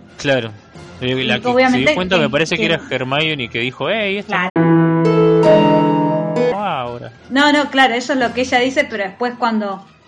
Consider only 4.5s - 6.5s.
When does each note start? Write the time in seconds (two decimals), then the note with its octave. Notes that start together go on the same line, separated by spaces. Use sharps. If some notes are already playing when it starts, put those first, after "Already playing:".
4.56 E3
5.05 A4
5.43 D3 G#3 A#5
6.36 B3